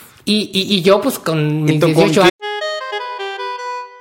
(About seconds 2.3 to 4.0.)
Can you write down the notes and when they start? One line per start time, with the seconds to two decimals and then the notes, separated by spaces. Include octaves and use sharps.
2.42 G#4
2.61 D#5
2.80 C5
2.92 G#4
3.00 B4
3.19 G4
3.39 B4
3.58 B4